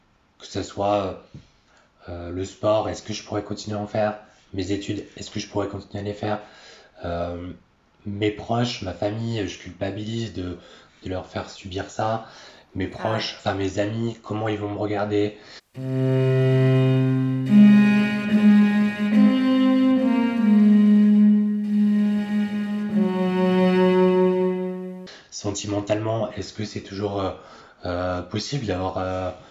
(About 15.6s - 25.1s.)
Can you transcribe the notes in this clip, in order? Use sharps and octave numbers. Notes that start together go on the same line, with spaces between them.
C3
G#3
G#3
C4
A#3
G#3
G#3
F#3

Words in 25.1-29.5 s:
sentimentalement, est-ce que c'est toujours euh, euh, possible d'avoir euh,